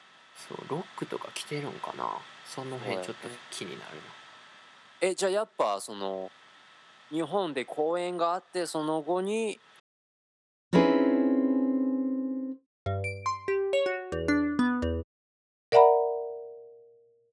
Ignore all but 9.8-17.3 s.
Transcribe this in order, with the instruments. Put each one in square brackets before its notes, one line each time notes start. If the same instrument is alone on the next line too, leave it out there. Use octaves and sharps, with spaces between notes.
[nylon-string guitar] C4 C#4 D#4 E4 G#4 B4
[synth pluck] G2
D7
C6
G4
C#5
F#4
E2
D4
B3
E2
[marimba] A#4 D5 E5 F#5 A#5 B5